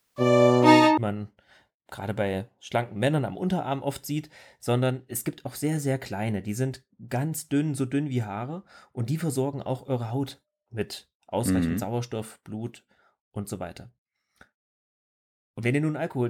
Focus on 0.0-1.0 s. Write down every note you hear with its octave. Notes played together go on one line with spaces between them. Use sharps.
B2 D5
D#4 A5 A#5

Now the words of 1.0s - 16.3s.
man gerade bei schlanken Männern am Unterarm oft sieht, sondern es gibt auch sehr, sehr kleine. Die sind ganz dünn, so dünn wie Haare und die versorgen auch eure Haut mit ausreichend Mhm. Sauerstoff, Blut und so weiter. Und wenn ihr nun Alkohol